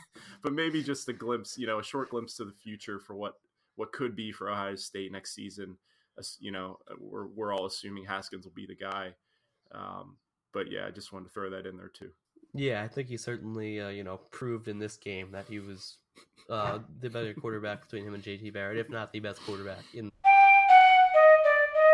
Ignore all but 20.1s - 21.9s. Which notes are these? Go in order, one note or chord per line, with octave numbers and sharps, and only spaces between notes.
G5
F#5
D#5
D5
D#5